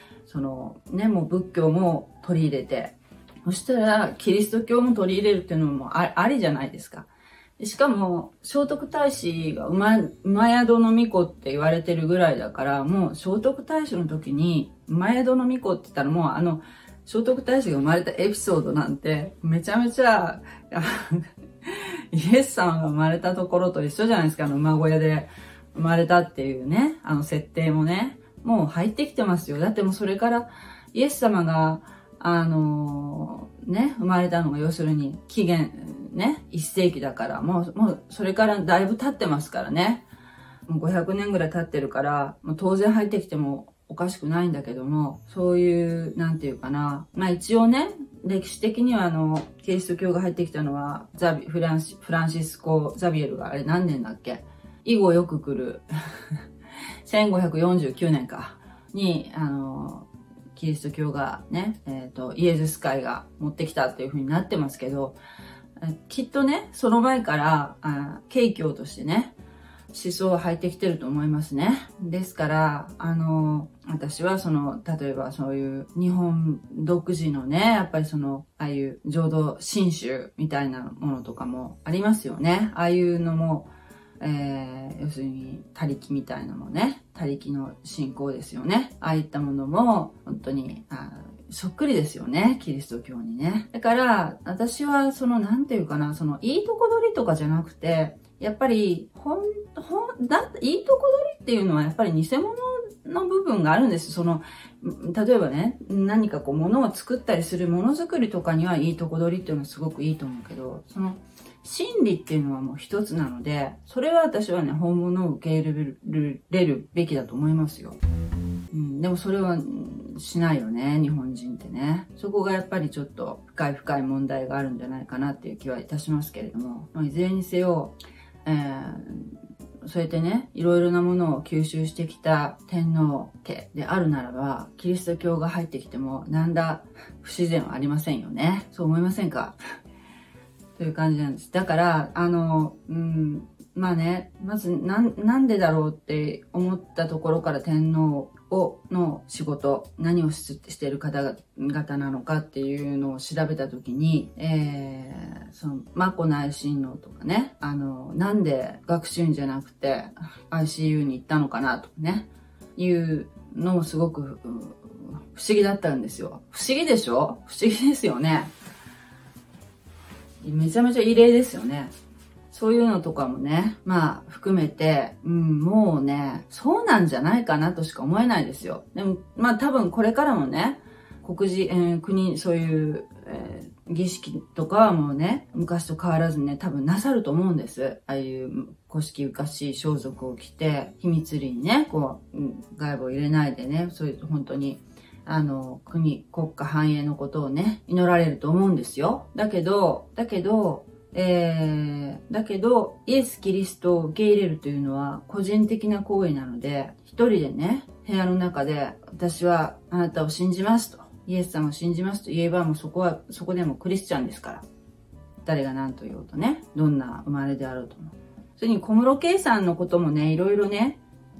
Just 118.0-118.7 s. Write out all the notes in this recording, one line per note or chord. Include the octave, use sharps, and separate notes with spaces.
E2
F2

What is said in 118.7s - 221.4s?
うん、でもそれはしないよね、日本人ってね。そこがやっぱりちょっと深い深い問題があるんじゃないかなっていう気はいたしますけれども、まあ、いずれにせよ、えー、そうやってね、いろいろなものを吸収してきた天皇家であるならば、キリスト教が入ってきても、なんだ不自然はありませんよね。そう思いませんか？という感じなんです。だから、あの、うん、まあね、まずな、なんでだろうって思ったところから天皇を、の仕事、何をしている方々なのかっていうのを調べたときに、えー、その、マコ内親王とかね、あの、なんで学習院じゃなくて ICU に行ったのかなとかね、いうのもすごく不思議だったんですよ。不思議でしょ？不思議ですよね。めちゃめちゃ異例ですよね。そういうのとかもね、まあ含めて、うん、もうね、そうなんじゃないかなとしか思えないですよ。でも、まあ多分これからもね、国事、えー、国、そういう、えー、儀式とかはもうね、昔と変わらずね、多分なさると思うんです。ああいう古式ゆかしい装束を着て、秘密裏にね、こう、外部を入れないでね、そういう本当にあの、国、国家繁栄のことをね、祈られると思うんですよ。だけど、だけど、えー、だけど、イエス・キリストを受け入れるというのは個人的な行為なので、一人でね、部屋の中で、私はあなたを信じますと、イエス様を信じますと言えば、もうそこは、そこでもクリスチャンですから。誰が何と言おうとね、どんな生まれであろうとも。それに小室圭さんのこともね、いろいろね、